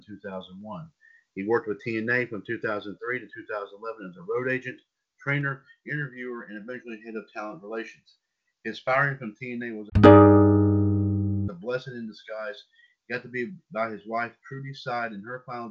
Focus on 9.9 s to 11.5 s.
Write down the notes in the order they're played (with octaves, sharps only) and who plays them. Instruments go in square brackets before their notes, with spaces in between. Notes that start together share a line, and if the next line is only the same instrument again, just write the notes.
[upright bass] G#2
[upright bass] G2 [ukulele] D#4 G#4 D5